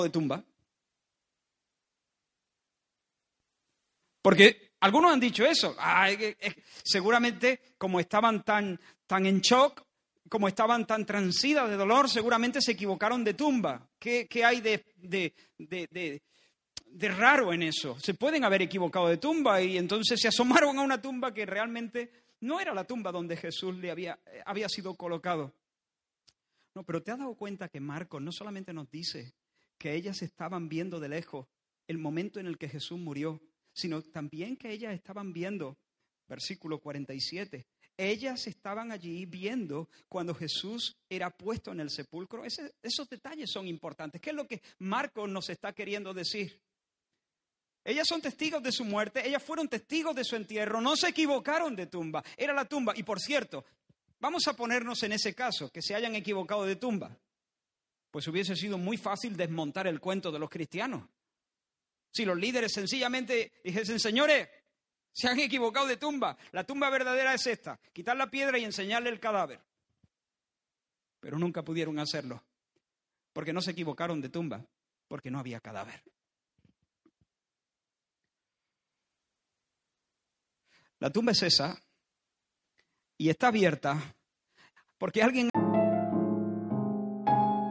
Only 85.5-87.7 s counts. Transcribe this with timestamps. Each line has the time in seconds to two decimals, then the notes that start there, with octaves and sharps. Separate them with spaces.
85.54 A2 F3 G#3 A5
85.74 E5
85.92 F5
86.12 A2 F3 G#3
86.70 C3 G#3
87.27 C3 G#3 G#5